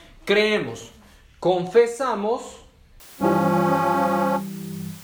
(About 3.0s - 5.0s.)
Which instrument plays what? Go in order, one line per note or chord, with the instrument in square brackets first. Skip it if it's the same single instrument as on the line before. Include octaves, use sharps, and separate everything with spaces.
[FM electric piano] G2 E3 G3 [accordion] F3 C#4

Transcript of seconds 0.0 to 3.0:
creemos, confesamos